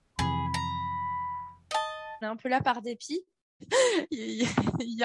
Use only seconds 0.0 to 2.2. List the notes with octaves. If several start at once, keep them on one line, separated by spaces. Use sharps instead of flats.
F2 C3 E3 G#4 B5
A#5
D#5 A5